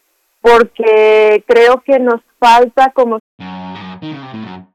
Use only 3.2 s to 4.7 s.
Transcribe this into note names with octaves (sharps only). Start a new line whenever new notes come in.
F#2
G#2
F#2
D#3
C#3
C3
A2
F#2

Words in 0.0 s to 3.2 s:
porque creo que nos falta como